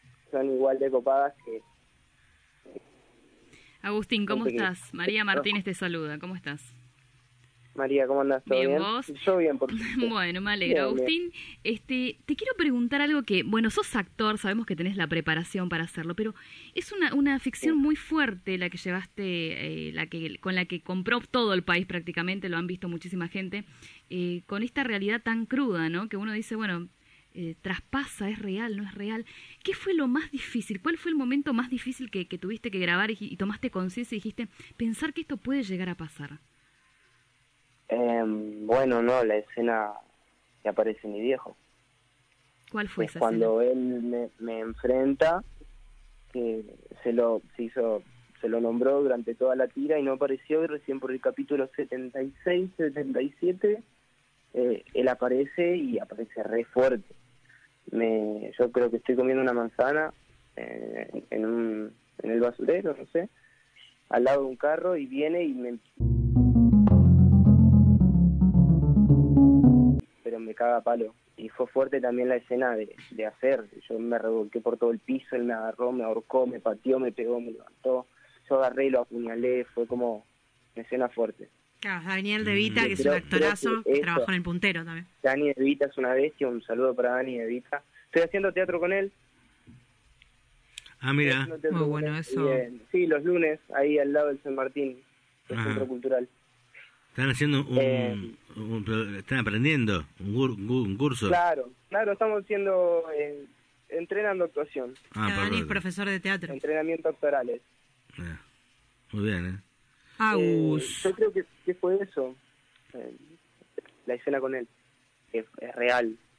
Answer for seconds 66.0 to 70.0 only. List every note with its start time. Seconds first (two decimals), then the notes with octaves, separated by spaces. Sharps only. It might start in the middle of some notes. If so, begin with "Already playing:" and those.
Already playing: C2 A#2
66.36 C2 A#2 B3
66.55 A#3
66.72 G#3
66.90 F2 C3 G3
67.05 F3
67.18 F#3
67.32 G3
67.45 F2 C3 G#3
67.59 A3
67.72 G#3
67.87 G#3
68.00 C#2 C#3 F#3
68.14 F3
68.41 F#3
68.54 C#2 C#3 F3
68.69 E3
68.82 D3
68.96 G#3
69.09 D2 C#3 D4
69.37 C#4
69.63 D2 C#3 B3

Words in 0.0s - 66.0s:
son igual de copadas que... Agustín, ¿cómo estás? María Martínez te saluda, ¿cómo estás? María, ¿cómo andas? ¿Todo Bien, bien? ¿vos? Yo bien, por Bueno, me alegro. Bien, bien. Agustín, este, te quiero preguntar algo que, bueno, sos actor, sabemos que tenés la preparación para hacerlo, pero es una, una ficción muy fuerte la que llevaste, eh, la que, con la que compró todo el país prácticamente, lo han visto muchísima gente, eh, con esta realidad tan cruda, ¿no? Que uno dice, bueno, eh, traspasa, es real, no es real. ¿Qué fue lo más difícil? ¿Cuál fue el momento más difícil que, que tuviste que grabar y, y tomaste conciencia y dijiste, pensar que esto puede llegar a pasar? Em, bueno, no, la escena que aparece mi viejo. ¿Cuál fue es esa cuando él me, me enfrenta, que se lo se hizo se lo nombró durante toda la tira y no apareció y recién por el capítulo 76, 77 eh, él aparece y aparece re fuerte. Me, yo creo que estoy comiendo una manzana eh, en, un, en el basurero, no sé, al lado de un carro y viene y me,